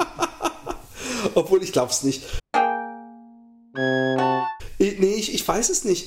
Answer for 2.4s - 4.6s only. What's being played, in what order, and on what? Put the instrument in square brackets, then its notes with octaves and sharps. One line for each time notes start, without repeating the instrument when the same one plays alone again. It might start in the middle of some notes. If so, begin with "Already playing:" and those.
[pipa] A#3 G#4 G5
[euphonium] C3 [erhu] G#6
[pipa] F#4 [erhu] A5